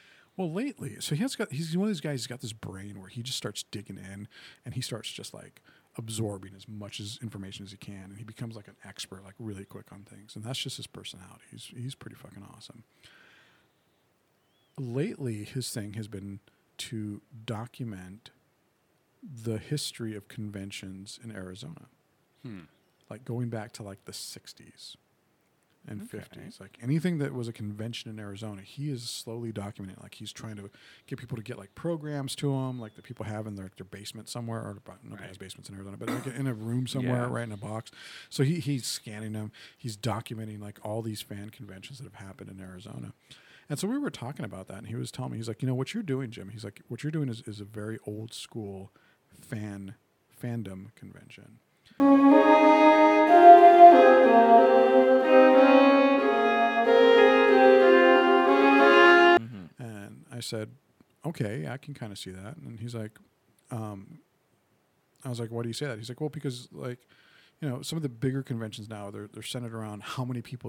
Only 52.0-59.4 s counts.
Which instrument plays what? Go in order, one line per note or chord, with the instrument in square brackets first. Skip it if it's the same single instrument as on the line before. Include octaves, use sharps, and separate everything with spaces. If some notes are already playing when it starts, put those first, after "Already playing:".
Already playing: [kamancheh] C#4
[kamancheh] D#4 [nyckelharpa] G#4
[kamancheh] F4 [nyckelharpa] G4
[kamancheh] F4
[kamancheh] C4 [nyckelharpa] G#4
[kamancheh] A#3 [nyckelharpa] G4
[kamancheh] C4 [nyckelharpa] G4
[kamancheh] C4 [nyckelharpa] D#4
[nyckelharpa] C#4
[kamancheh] A#3 [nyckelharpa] G#4
[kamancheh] C4 [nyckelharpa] A#4
[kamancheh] C4 [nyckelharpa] G#4
[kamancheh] C4 [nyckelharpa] G4
[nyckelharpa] F4
[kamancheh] G4
[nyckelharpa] C#4 [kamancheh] G#4
[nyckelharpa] F4 [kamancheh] G#4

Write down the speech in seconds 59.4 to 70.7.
and I said, okay, I can kind of see that. And he's like, um, I was like, why do you say that? He's like, well, because like, you know, some of the bigger conventions now they're they're centered around how many people